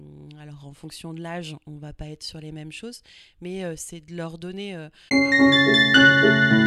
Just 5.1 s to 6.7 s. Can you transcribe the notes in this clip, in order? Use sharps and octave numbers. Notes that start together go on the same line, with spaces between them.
C#4 C7
A#6
C#4
A6
A3
A6
C#4 F#6
A3
A2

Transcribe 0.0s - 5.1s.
alors en fonction de l'âge, on va pas être sur les mêmes choses, mais euh, c'est de leur donner